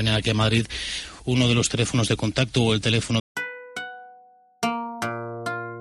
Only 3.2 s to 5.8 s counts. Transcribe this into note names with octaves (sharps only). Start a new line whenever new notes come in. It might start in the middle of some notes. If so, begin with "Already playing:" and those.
B4
F#5
A#3
A#2
F4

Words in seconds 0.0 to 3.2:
venían aquí a Madrid, uno de los teléfonos de contacto o el teléfono